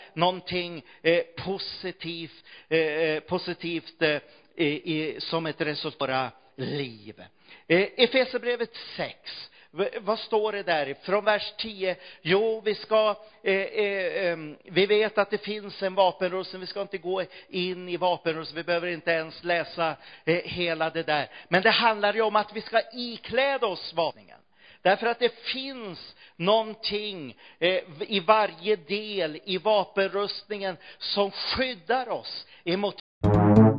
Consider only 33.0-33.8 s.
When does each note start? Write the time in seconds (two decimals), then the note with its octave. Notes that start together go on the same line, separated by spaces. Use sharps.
33.23 G#2 F3
33.34 F3
33.56 A2 C#3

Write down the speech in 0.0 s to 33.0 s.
någonting eh, positivt, eh, eh positivt eh, i, som ett resultat av våra liv. Eh, Efesierbrevet 6 vad står det där från vers 10? Jo, vi ska, eh, eh, ehm, vi vet att det finns en vapenrustning, vi ska inte gå in i vapenrustning, vi behöver inte ens läsa eh, hela det där. Men det handlar ju om att vi ska ikläda oss vapningen. Därför att det finns någonting eh, i varje del i vapenrustningen som skyddar oss emot